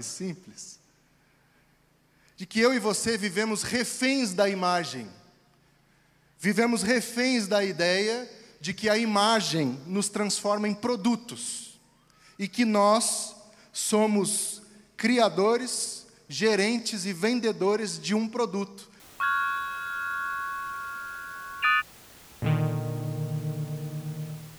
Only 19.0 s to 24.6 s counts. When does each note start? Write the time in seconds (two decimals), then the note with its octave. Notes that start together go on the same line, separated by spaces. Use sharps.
19.20 C#6 F6 F#6 G#6
21.62 D#6 F#6 A6 D7 D#7 F7
22.42 A#2 D3 D#3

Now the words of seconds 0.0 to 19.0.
simples de que eu e você vivemos reféns da imagem. Vivemos reféns da ideia de que a imagem nos transforma em produtos e que nós somos criadores, gerentes e vendedores de um produto